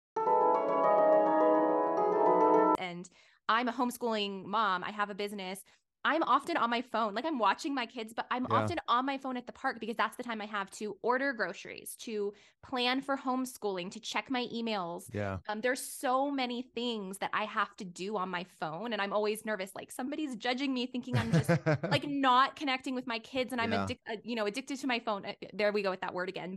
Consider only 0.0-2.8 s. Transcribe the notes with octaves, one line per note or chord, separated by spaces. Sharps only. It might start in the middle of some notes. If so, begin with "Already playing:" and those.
A4
G#3 B4
C#4 E4
G#3 C#5
C#4 E4 C#5
G#3 D#5
D#4 D#5
G#3 C#5
D#4 C#5
G#3 B4
B3 E4
G#3
B3 E4
F#3 G#4
A3 D#4 A4
F#3 B4
A3 D#4 A4
G#3 A4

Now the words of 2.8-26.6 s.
and I'm a homeschooling mom. I have a business. I'm often on my phone. Like I'm watching my kids, but I'm Yeah. often on my phone at the park because that's the time I have to order groceries, to plan for homeschooling, to check my emails. Yeah. Um, there's so many things that I have to do on my phone, and I'm always nervous. Like somebody's judging me, thinking I'm just like not connecting with my kids, and I'm Yeah. addic- uh, you know, addicted to my phone. Uh, There we go with that word again.